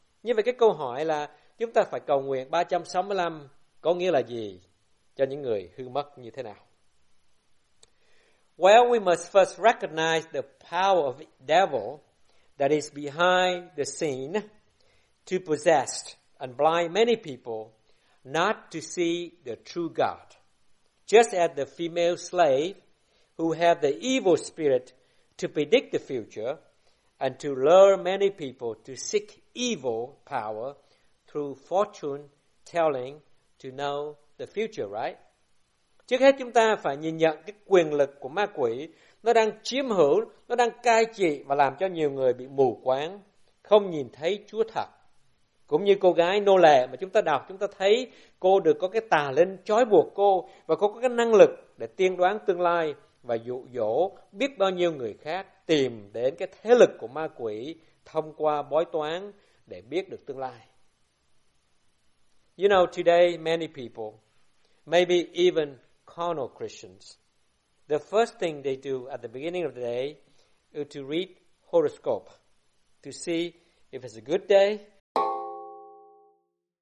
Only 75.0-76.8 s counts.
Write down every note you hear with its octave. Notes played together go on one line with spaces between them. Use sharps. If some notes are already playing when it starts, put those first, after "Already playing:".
F3 G#4 G5 C#6